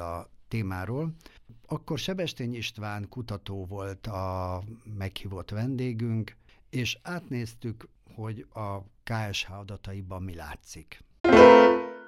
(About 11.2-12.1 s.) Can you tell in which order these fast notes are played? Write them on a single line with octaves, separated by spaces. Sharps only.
F4 C4 A3 B4 A#4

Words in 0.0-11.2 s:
a témáról. Akkor Sebestény István kutató volt a meghívott vendégünk, és átnéztük, hogy a KSH adataiban mi látszik.